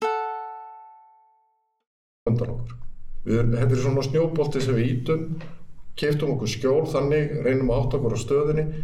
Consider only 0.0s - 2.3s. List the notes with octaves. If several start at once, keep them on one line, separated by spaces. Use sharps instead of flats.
A4 F#5